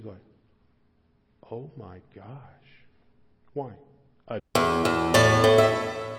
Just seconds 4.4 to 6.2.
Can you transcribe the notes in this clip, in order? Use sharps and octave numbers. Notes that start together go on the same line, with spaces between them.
E2
E2
A2 D5
A2
E5